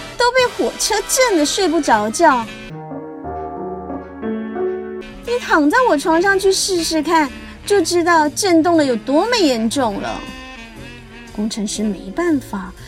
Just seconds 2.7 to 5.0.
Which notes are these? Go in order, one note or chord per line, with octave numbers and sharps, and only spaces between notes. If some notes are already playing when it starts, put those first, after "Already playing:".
Already playing: D#3
C#4
D#2
F#3
C#4
A3
F#4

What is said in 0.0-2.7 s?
都被火车震得睡不着觉。